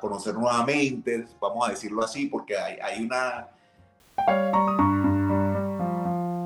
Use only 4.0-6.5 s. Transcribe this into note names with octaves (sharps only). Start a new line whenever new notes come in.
G5
G3 C#5 F5
G3 A#5 C#6
D#6
G2 A#5 C#6
G2
G3
G3
F3
F3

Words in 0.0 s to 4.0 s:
conocer nuevamente, vamos a decirlo así, porque hay, hay una,